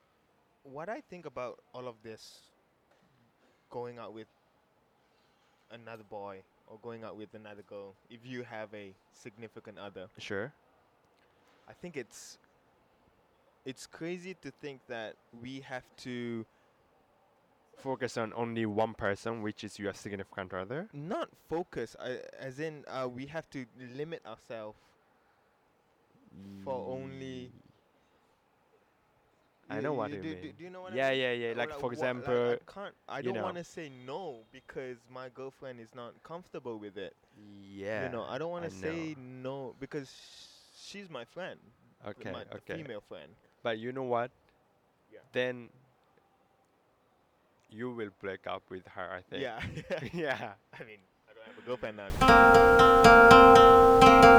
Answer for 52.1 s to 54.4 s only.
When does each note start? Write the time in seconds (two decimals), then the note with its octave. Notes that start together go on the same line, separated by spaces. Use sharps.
52.21 C4
52.28 A#3
52.54 A#3
52.79 C4
53.04 A#3
53.31 C4
53.55 C4
54.01 A#3 C4
54.22 A#3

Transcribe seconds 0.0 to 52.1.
what I think about all of this, going out with another boy or going out with another girl, if you have a significant other, Sure. I think it's it's crazy to think that we have to focus on only one person, which is your significant other. not focus, uh, as in uh, we have to limit ourselves for only I know what do, you do, mean. Do, do you know what yeah, I mean? yeah, yeah. Or Like for what- example, I can't. I don't want to say no because my girlfriend is not comfortable with it. yeah. You know, I don't want to say no because sh- she's my friend. Okay, my, okay. female friend. But you know what? Yeah. Then you will break up with her, I think. Yeah. yeah. I mean, I don't have a girlfriend now.